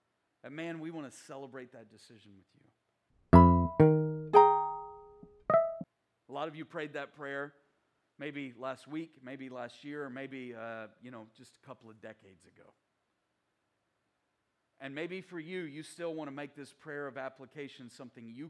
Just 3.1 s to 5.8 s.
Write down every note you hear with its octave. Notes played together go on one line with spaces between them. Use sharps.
F2 E5 B5
D#3 A#4
G#4 G5 A#5
D#5 E5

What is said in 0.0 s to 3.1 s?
And man, we want to celebrate that decision with you.